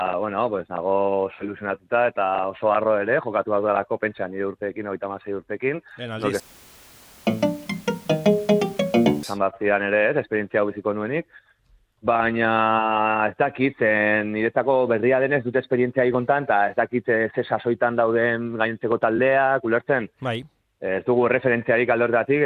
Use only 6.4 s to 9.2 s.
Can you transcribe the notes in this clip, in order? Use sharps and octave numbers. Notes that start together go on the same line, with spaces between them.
A2
D4
C6
A#4
D#3
G#3
G#3
G4
C#5
A#2
D2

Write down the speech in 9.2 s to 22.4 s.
esan bat zidan ere, ez, esperientzia hau biziko nuenik, baina ez dakit, zen niretzako berria denez dute esperientzia ikontan, eta ez dakit ze sasoitan dauden gaintzeko taldea, kulertzen? Bai ez dugu referentziarik aldortatik,